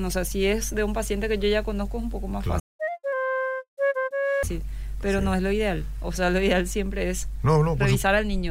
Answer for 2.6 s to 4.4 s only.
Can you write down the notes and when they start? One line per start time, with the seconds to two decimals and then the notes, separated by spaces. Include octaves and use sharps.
2.80 D#5
2.88 F5
3.04 C#5
3.13 C5
3.79 C#5
3.95 C5
4.12 C#5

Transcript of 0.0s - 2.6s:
O sea, si es de un paciente que yo ya conozco es un poco más claro.